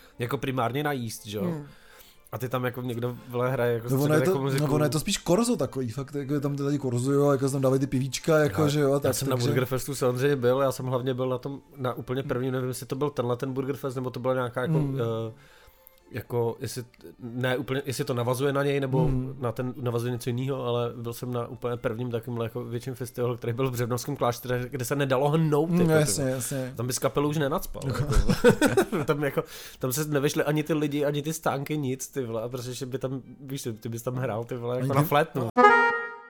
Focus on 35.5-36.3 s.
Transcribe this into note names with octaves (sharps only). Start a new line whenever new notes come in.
B3
G#4
A#4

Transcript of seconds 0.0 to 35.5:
jako primárně najíst, že jo? Hmm. A ty tam jako někdo vle hraje jako, No, ono je, jako to, muziku. no, ono je to spíš korzo takový, fakt, jako tam ty lidi korzujou, jako tam dávají ty pivíčka, jako, Já- že jo, Já tak, jsem na Burger Festu samozřejmě byl, já jsem hlavně byl na tom, na úplně prvním, nevím, jestli to byl tenhle ten Burger Fest, nebo to byla nějaká jako, mm. uh, jako, jestli, ne úplně, jestli to navazuje na něj, nebo Mm. na ten navazuje něco jiného, ale byl jsem na úplně prvním takovým jako větším festivalu, který byl v Břevnovském klášteře, kde se nedalo hnout. Mm, jako, jasně, ty- jasně. Tam by z kapelu už nenacpal. jako. tam, jako, tam se nevyšly ani ty lidi, ani ty stánky, nic, ty vole, protože by tam, víš, ty bys tam hrál, ty vole, jako Ani na ty- flétnu.